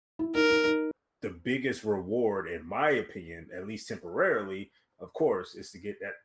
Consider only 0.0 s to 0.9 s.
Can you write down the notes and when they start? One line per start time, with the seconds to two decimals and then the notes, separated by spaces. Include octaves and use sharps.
0.19 E4
0.34 D#4 A#4
0.50 D#4
0.65 D#4